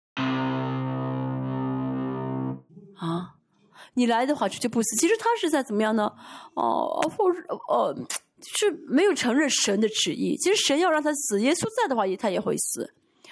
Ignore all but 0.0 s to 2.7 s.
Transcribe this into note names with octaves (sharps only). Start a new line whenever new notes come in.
C2 C3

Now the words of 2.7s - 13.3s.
啊？你来的话，就就不死。其实他是在怎么样呢？哦，否呃。是没有承认神的旨意。其实神要让他死，耶稣在的话，他也会死。